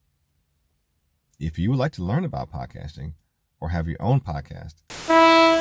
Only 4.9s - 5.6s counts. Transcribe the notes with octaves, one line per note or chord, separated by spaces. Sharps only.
E4